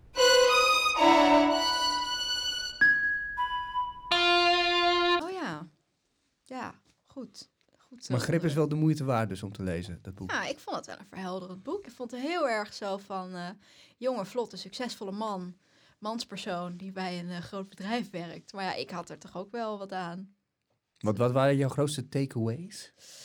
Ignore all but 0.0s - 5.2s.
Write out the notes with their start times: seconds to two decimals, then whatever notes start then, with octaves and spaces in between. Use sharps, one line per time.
0.15 B4 C5 F#6
0.48 D#6
0.98 D4 E4 C#5 F#5 A#5
1.54 B5 F#6
2.03 F#6
2.81 G#6
3.37 B5
4.12 F4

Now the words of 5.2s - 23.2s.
Oh ja. Ja, goed. Goed. Maar grip is wel de moeite waard dus om te lezen, dat boek. Ja, ik vond het wel een verhelderend boek. Ik vond het heel erg zo van eh, jonge, vlotte, succesvolle man, manspersoon die bij een eh, groot bedrijf werkt. Maar ja, ik had er toch ook wel wat aan. Wat, wat waren jouw grootste takeaways?